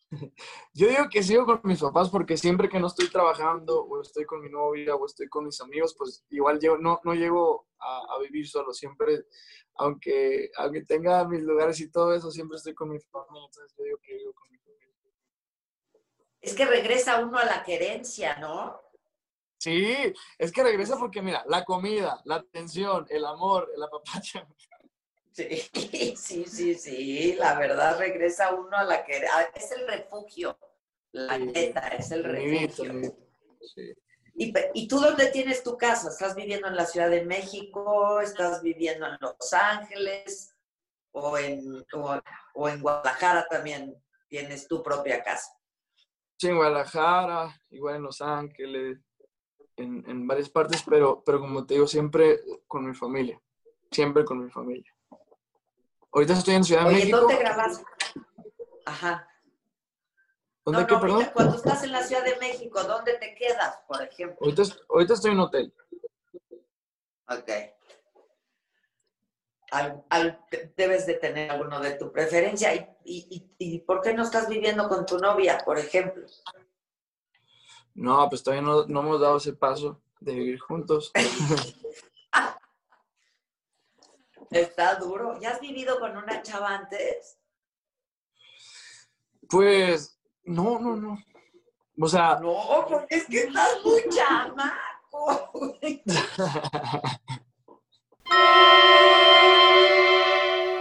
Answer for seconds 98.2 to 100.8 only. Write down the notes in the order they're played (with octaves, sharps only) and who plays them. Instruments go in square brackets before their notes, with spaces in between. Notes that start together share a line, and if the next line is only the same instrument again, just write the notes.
[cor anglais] F4 [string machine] F#4 D5 E5 [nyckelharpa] C6 [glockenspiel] E6 A#6